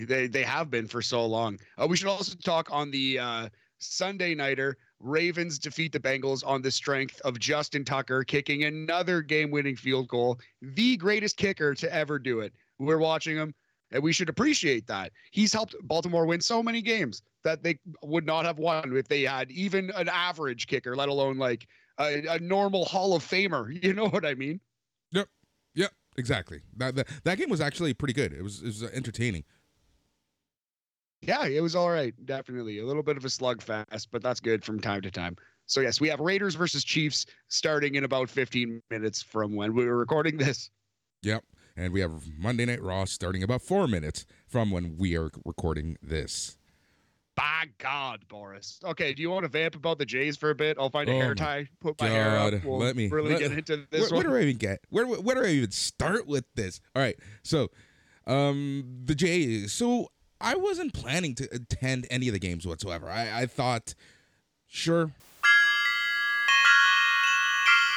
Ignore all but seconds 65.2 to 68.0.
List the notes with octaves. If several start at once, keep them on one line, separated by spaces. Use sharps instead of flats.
D6 F6 G#6 C7 F#7
B6
C#6 A#6 D#7 E7 G7
D6 F6 F#6 G#6 B6 F#7
E7 F#7
D6 F6 B6 C7 D7 G7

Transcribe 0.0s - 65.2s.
They they have been for so long. Uh, we should also talk on the uh, Sunday nighter. Ravens defeat the Bengals on the strength of Justin Tucker kicking another game winning field goal, the greatest kicker to ever do it. We're watching him, and we should appreciate that. He's helped Baltimore win so many games that they would not have won if they had even an average kicker, let alone like a, a normal Hall of Famer. You know what I mean? Yep. Yep. Exactly. That, that, that game was actually pretty good. It was, it was uh, entertaining. Yeah, it was all right. Definitely a little bit of a slugfest, but that's good from time to time. So yes, we have Raiders versus Chiefs starting in about 15 minutes from when we were recording this. Yep. And we have Monday Night Raw starting about four minutes from when we are recording this. By God, Boris. Okay, do you want to vamp about the Jays for a bit? I'll find a oh hair tie, put my God. hair up. We'll let me really let, get into this. Where, where, do I even get? Where where do I even start with this? All right, so um the Jays. So I wasn't planning to attend any of the games whatsoever. I, I thought, sure,